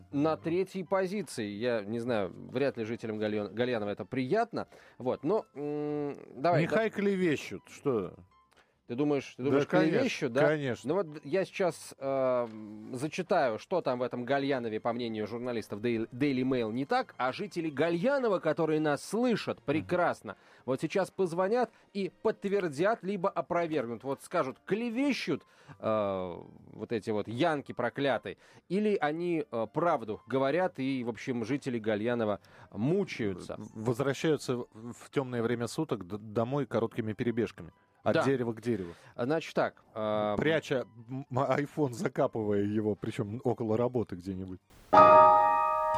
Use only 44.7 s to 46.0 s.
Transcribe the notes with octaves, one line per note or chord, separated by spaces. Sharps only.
D#5 G#5 A#5 D6 D#6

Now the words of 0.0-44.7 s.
на третьей позиции. Я не знаю, вряд ли жителям Гальянова это приятно. Вот, но м- давай. Нехай да... клевещут, что? Ты думаешь, ты думаешь, да, клевещут, да? Конечно. Ну вот я сейчас э, зачитаю, что там в этом Гальянове, по мнению журналистов Daily, Mail, не так, а жители Гальянова, которые нас слышат прекрасно, вот сейчас позвонят и подтвердят, либо опровергнут. Вот скажут, клевещут э, вот эти вот янки проклятые, или они э, правду говорят, и, в общем, жители Гальянова мучаются. Возвращаются в темное время суток домой короткими перебежками. От да. дерева к дереву. Значит так. Э... Пряча iPhone, закапывая его, причем около работы где-нибудь.